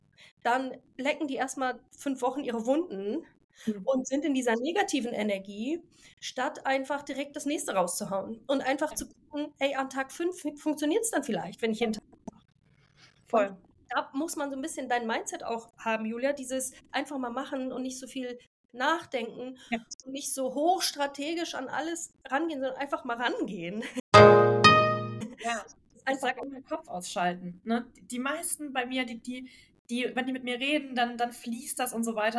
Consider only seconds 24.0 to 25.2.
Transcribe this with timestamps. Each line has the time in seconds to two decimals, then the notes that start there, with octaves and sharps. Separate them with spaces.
24.14 A#2 G#3 C5
24.64 D#5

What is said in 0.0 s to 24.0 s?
dann lecken die erstmal fünf Wochen ihre Wunden Mhm. und sind in dieser negativen Energie, statt einfach direkt das nächste rauszuhauen und einfach zu gucken, ey, an Tag fünf funktioniert es dann vielleicht, wenn ich jeden Tag mache. Voll. Und da muss man so ein bisschen dein Mindset auch haben, Julia, dieses einfach mal machen und nicht so viel nachdenken ja. und nicht so hochstrategisch an alles rangehen, sondern einfach mal rangehen.